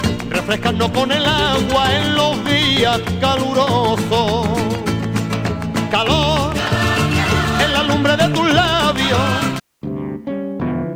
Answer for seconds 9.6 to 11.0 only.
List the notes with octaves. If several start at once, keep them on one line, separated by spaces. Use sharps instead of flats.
D2 G2 C3
G3 B3 C#4
E1 B2 D3 E3 F3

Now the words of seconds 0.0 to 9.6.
refrescando con el agua en los días calurosos. Calor en la lumbre de tus labios,